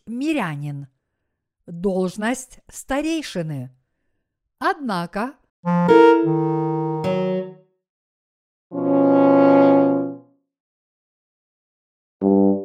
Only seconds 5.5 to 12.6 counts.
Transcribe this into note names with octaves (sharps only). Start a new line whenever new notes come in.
F3
E4 A4 A#4
D#3
F#3
B2 F3 C#4
G2